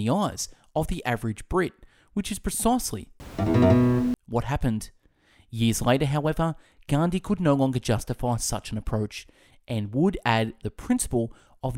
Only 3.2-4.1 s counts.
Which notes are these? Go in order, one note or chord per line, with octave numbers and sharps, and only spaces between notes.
G2
E2
B2
F#2
B2